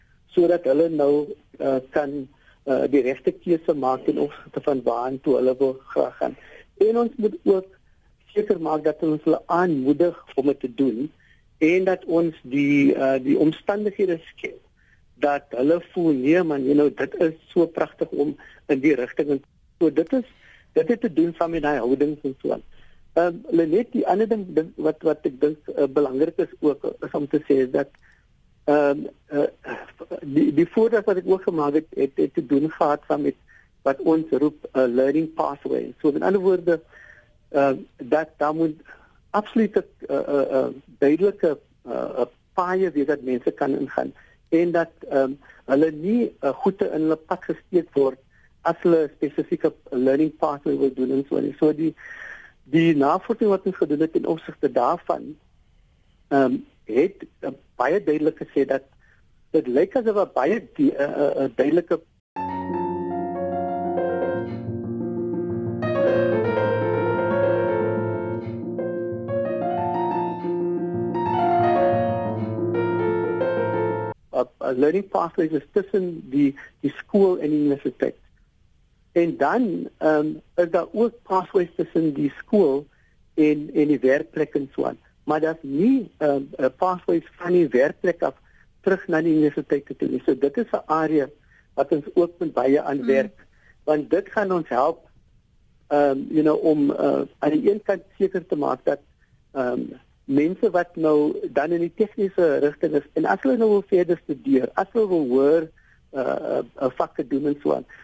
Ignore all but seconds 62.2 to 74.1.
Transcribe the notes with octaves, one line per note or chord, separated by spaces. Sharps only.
F#2 A5
A#5
F#2
A#5
F3 A5
F#2
F#2
F5
F3
F#2 C#5
F#2 F5
F#2 F5
F3 F#5
C5
F#2
A#4
F#2 C5
A#2
A#2
A#2
A#2
F3
F3
F3
A#2
A#2
A#2 D#5
C#5
F3
C5
A#2
A2 A4
A#4
A2
C5
A2 A#4
F3 A4
A#4
F3
A#4
A2 C5
A2 C#5
C5
F3
A#4
A2 A4
A2 A#4
A2
A2
A#2
A#2
F3
F3 C5
F3
A#2
A#2 C#5
F3 D#5
F3 F5
F#5
A#2 A5
F3 A#5
F3 A5
F3
F3
F3
F3
A#2
F3 A#5
A#2 A5
F#5
F5
F3
F5
A#2 D#5
F3 C#5
A#2
A#2
A2
A2
F3
F3 A#4
F3
A4
A2
F3 A#4
F3 C5
A2 A#4
F3 A4
F3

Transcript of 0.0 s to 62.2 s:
sodat hulle nou uh, kan uh, die regte keuse maak in opsigte van waar toe hulle wil graag gaan. En ons moet ook seker maak dat ons hulle aanmoedig om dit te doen en dat ons die uh, die omstandighede skep dat hulle voel nee man you know dit is so pragtig om in die rigting so dit is dit het te doen van met daai houdings en so aan. Ehm um, net die ander ding wat wat ek dink uh, belangrik is ook is om te sê is dat ehm um, uh, die die voordeel wat ek ook gemaak het het, het te doen gehad van met wat ons roep 'n uh, learning pathway. So in ander woorde uh, dat dan moet absolute 'n uh, uh, uh, duidelike uh, paie wie dat mense kan ingaan en dat um, hulle nie uh, goede in hulle pad gesteek word as hulle spesifieke learning pathway wil doen en so en so die die navorsing wat ons gedoen het in opsigte daarvan ehm um, het uh, baie duidelik gesê dat dit lyk asof baie die 'n uh, uh, duidelike